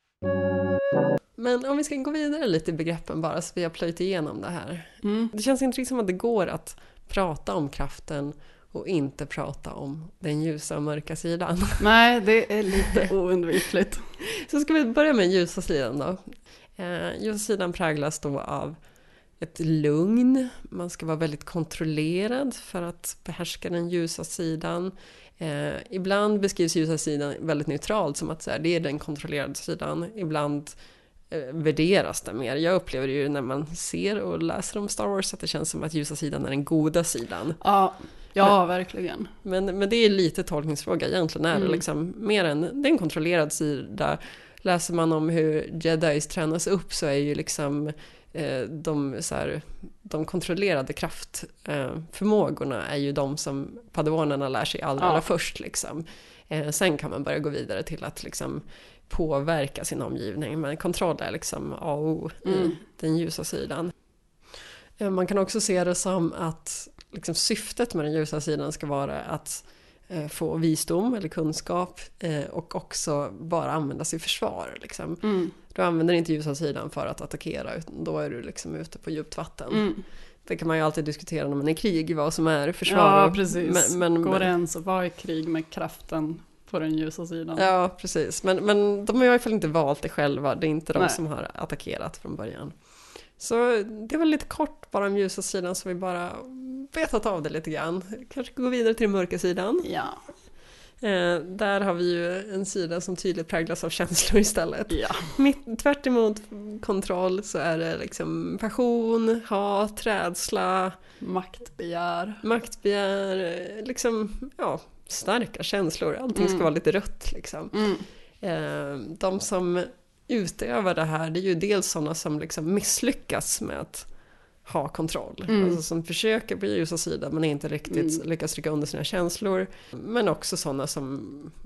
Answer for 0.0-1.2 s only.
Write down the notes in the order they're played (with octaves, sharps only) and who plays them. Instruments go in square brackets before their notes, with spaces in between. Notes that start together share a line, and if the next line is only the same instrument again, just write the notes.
[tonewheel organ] G2 F#3 C#4 [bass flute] C#5
[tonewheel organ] C#3 E3 G3 B3 D4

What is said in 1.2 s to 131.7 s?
Men om vi ska gå vidare lite i begreppen bara, så vi har plöjt igenom det här. Det känns inte riktigt som att det går att prata om kraften och inte prata om den ljusa och mörka sidan. Nej, det är lite oundvikligt. Så ska vi börja med ljusa sidan då. Eh, ljusa sidan präglas då av ett lugn, man ska vara väldigt kontrollerad för att behärska den ljusa sidan. Eh, ibland beskrivs ljusa sidan väldigt neutralt som att så här, det är den kontrollerade sidan. Ibland värderas det mer. Jag upplever ju när man ser och läser om Star Wars att det känns som att ljusa sidan är den goda sidan. Ja, ja verkligen. Men, men det är lite tolkningsfråga. Egentligen är det Mm. liksom mer en, det är en kontrollerad sida. Läser man om hur jedis tränas upp så är ju liksom eh, de, så här, de kontrollerade kraftförmågorna är ju de som padawanerna lär sig allra, Ja. allra först. Liksom. Eh, sen kan man börja gå vidare till att liksom påverka sin omgivning. Men kontroll är liksom A och O i Mm. den ljusa sidan. Eh, Man kan också se det som att liksom, syftet med den ljusa sidan ska vara att eh, få visdom eller kunskap eh, och också bara användas i försvar. Liksom. Mm. Du använder inte ljusa sidan för att attackera utan då är du liksom ute på djupt vatten. Mm. det kan man ju alltid diskutera när man är i krig, vad som är försvar. Ja, precis. Men, men, Går det ens att vara i krig med kraften på den ljusa sidan? Ja, precis. Men, men de har i alla fall inte valt det själva. Det är inte de Nej. som har attackerat från början. Så det var lite kort bara om ljusa sidan så vi bara betat av det lite grann. Kanske gå vidare till den mörka sidan. Ja. Eh, där har vi ju en sida som tydligt präglas av känslor istället. ja. Mitt, tvärt emot kontroll så är det liksom passion, hat, rädsla, Maktbegär. maktbegär, eh, liksom, ja, starka känslor. Allting ska Mm. vara lite rött liksom. Mm. Eh, de som utövar det här, det är ju dels sådana som liksom misslyckas med att ha kontroll. Mm. Alltså som försöker på ljusa sidan men inte riktigt Mm. lyckas trycka under sina känslor. Men också sådana som